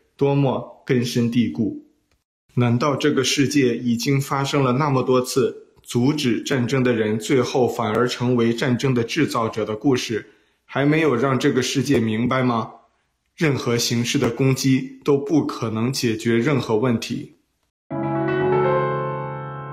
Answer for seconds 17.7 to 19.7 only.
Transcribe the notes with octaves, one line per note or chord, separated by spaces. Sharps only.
C#3 G#3 E4
E4
F#4
F#4
C#3 E3 G#3 F#4
A4
C5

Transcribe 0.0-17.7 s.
多么根深蒂固。难道这个世界已经发生了那么多次阻止战争的人，最后反而成为战争的制造者的故事，还没有让这个世界明白吗？任何形式的攻击都不可能解决任何问题。